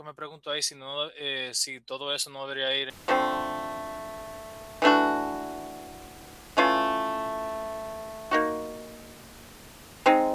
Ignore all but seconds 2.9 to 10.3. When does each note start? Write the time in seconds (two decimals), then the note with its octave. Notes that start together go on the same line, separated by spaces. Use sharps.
3.08 D3 F3 A3 C4
4.82 E3 A3 D4 F#4
6.57 E3 A3 C#4 F4
8.31 A#3 D#4 F#4
10.06 G#3 C4 D#4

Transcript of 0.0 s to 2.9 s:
me pregunto ahí si, no, eh, si todo eso no debería ir